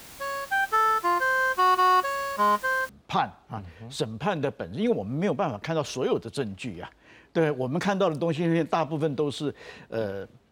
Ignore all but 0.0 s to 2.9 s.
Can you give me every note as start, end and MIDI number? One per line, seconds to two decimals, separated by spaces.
0.20 0.44 73
0.51 0.64 79
0.72 0.98 69
1.04 1.18 65
1.20 1.52 72
1.58 1.74 66
1.78 2.00 66
2.04 2.36 73
2.38 2.55 56
2.64 2.84 72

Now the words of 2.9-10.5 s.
判啊。审判的本质，因为我们没有办法看到所有的证据啊，对我们看到的东西，大部分都是呃